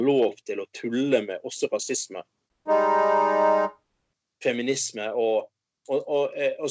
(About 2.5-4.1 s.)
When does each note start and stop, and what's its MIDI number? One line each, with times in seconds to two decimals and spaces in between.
2.68 3.65 55
2.68 3.65 56
2.68 3.65 63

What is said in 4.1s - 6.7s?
feminisme og, og, og, eh, og